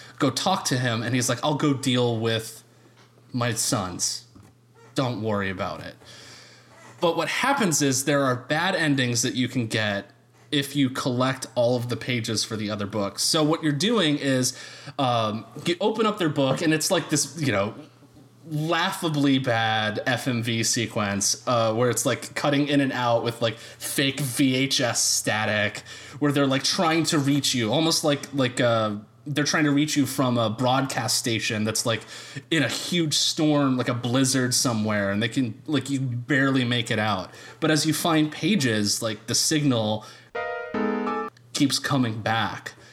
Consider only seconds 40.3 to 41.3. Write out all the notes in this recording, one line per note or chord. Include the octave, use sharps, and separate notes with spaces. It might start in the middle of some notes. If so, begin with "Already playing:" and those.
A#4 B4 D#5 F5
G#3 B3 D#4 A4
A4 G#5 D6 E6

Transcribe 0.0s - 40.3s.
Go talk to him, and he's like, "I'll go deal with my sons. Don't worry about it." But what happens is there are bad endings that you can get if you collect all of the pages for the other books. So what you're doing is um, you open up their book, and it's like this, you know, laughably bad FMV sequence uh, where it's like cutting in and out with like fake VHS static, where they're like trying to reach you, almost like like uh, they're trying to reach you from a broadcast station that's like in a huge storm, like a blizzard somewhere, and they can like you barely make it out. But as you find pages, like the signal